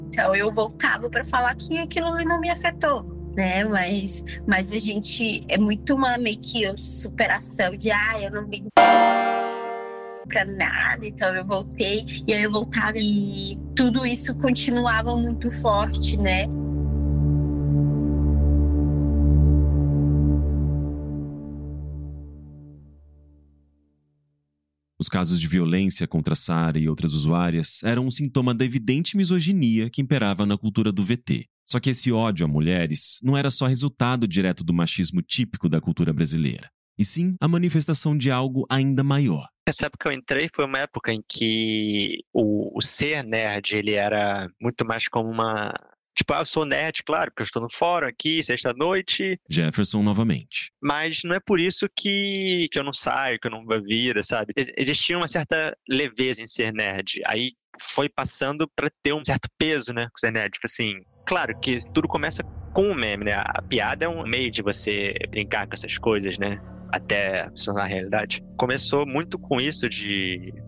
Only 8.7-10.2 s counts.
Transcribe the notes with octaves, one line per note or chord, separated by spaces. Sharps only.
G3 A#3 F5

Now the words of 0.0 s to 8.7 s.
Então, eu voltava para falar que aquilo não me afetou né? Mas, mas a gente é muito uma meio que superação de ah, eu não ligo